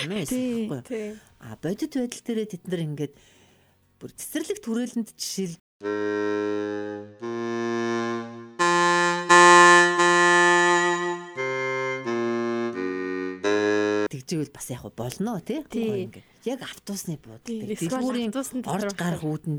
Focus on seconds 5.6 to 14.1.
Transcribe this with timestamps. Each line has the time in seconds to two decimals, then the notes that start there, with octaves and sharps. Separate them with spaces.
5.83 G#2
7.22 A#2
8.60 F3
9.30 F3
9.99 F3
11.37 C3
12.06 A#2
12.75 F#2
13.44 G#2